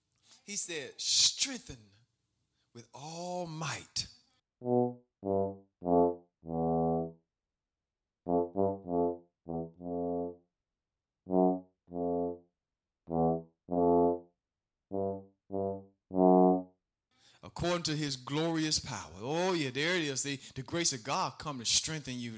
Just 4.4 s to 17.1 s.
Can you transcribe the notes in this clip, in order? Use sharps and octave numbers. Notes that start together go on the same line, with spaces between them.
B2
G2
F2
E2
F2
G2
F2
E2
F2
F#2
F2
E2
F2
G2
G2
F#2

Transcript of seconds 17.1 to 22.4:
according to his glorious power. Oh, yeah, there it is. See, the grace of God come to strengthen you.